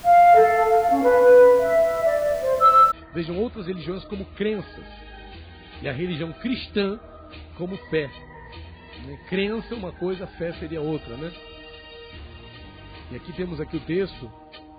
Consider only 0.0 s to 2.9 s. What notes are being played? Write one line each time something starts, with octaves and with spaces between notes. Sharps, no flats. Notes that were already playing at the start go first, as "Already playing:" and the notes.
F5
A4
F5
C#4
B4
E5
D5
C5
E6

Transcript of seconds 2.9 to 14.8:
vejam outras religiões como crenças e a religião cristã como fé. Né? Crença é uma coisa, fé seria outra, né? E aqui temos aqui o texto